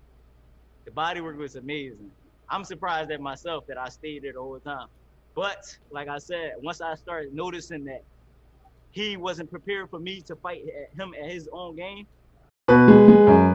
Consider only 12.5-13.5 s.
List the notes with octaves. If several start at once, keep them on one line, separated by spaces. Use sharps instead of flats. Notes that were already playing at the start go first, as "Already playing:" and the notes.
B2 B4
G#3
G#3
F#2